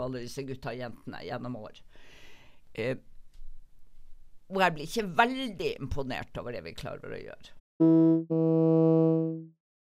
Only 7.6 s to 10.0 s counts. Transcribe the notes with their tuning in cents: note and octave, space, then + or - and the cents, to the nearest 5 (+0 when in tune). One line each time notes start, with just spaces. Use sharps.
E3 -20
E3 -30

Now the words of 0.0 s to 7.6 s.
jo alle disse gutta og jentene gjennom år. Eh, og jeg blir ikke veldig imponert over det vi klarer å gjøre.